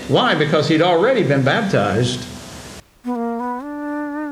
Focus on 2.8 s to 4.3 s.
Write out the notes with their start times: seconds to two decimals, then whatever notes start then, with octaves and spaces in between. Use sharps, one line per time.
3.05 B3
3.16 A#3
3.40 B3
3.63 D4